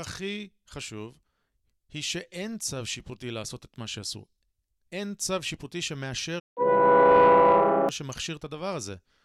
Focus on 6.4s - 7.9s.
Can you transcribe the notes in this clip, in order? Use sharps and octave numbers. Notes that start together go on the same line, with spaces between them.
C#2 C#3 E3 G3 B4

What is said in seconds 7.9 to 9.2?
שמכשיר את הדבר הזה.